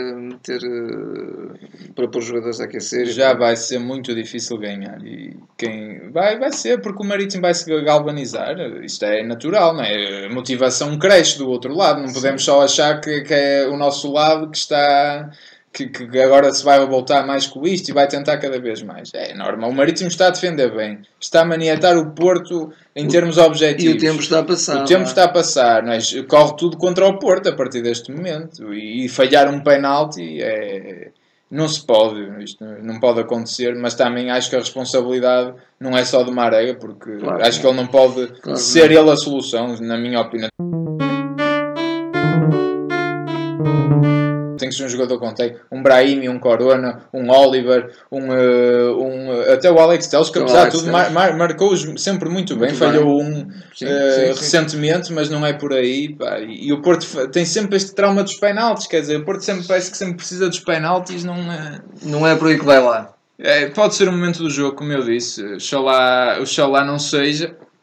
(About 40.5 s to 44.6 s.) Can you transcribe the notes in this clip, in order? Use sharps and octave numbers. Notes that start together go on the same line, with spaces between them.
F3
E3
D#3
D3 C#4
D4
E4
D3 F4
D#3
E3
D#3
D3 F#4
F4
E4
D#3
D3 D#4
C#3
D3
D4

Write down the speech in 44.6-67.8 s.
Tem que ser um jogador com tem um Brahimi, um Corona, um Oliver, um, eh, um eh, até o Alex Telles, que apesar de tudo mar, mar- marcou-os sempre muito bem, Muito falhou um Sim, eh, sim, sim. recentemente, mas não é por aí. pá. E, o Porto tem sempre este trauma dos penaltis, quer dizer, o Porto sempre parece que sempre precisa dos penaltis, não é. Não é por aí que vai lá. É, pode ser o momento do jogo, como eu disse. Oxalá, oxalá não seja,